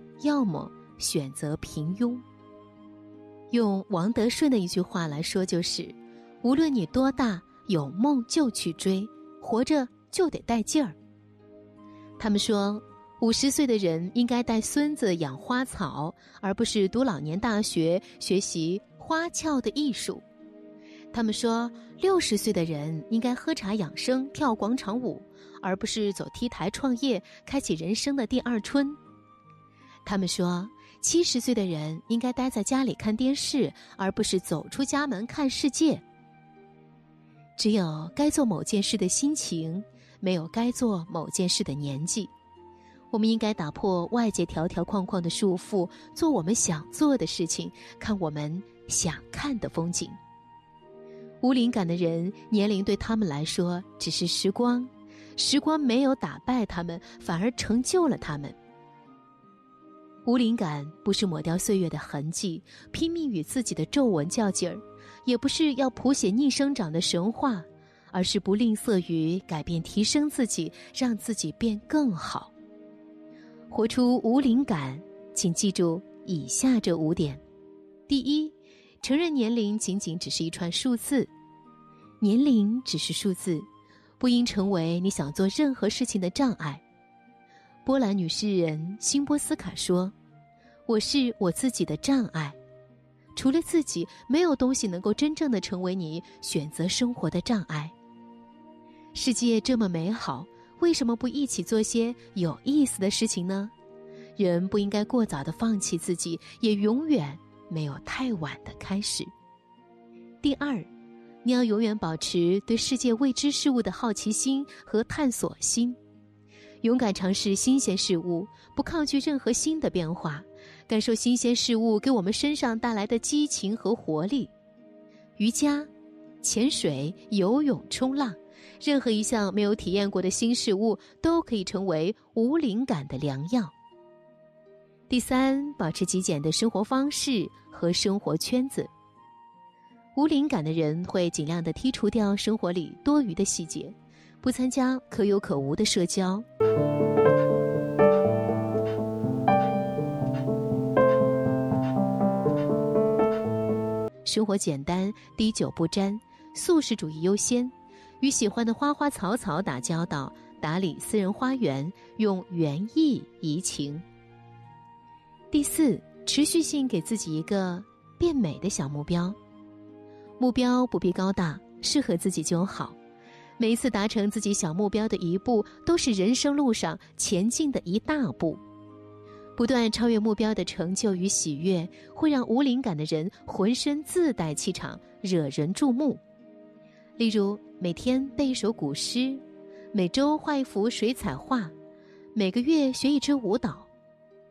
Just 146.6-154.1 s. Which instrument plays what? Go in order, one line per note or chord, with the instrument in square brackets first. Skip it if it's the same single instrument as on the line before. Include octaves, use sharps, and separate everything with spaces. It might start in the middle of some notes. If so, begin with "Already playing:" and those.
Already playing: [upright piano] A2 A3 A4
D3
A3
A4
D3 C5
A3
D3
G3 A4 D5
A2
A2
A3
A3
C3
G3 D5 G5
G3
D3
C3
A3
C3
A3 C5
C3
C3
C3
G3
G3
D3
A3
A3
A3 A4
A2
A3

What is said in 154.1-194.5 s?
生活简单，滴酒不沾，素食主义优先，与喜欢的花花草草打交道，打理私人花园，用园艺怡情。第四，持续性给自己一个变美的小目标，目标不必高大，适合自己就好。每一次达成自己小目标的一步，都是人生路上前进的一大步。不断超越目标的成就与喜悦，会让无灵感的人浑身自带气场，惹人注目。例如，每天背一首古诗，每周画一幅水彩画，每个月学一支舞蹈。